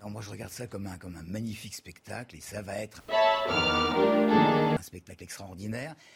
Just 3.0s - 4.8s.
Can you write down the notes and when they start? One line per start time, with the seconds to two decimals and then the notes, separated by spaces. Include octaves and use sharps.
3.11 C#5 E5 A5 B5
3.49 E2 D#3 B3 D6 F6
3.94 G3 A3 D4 F4 G4 A#4
4.28 D#3 E3 A#3 D4 G#4 A4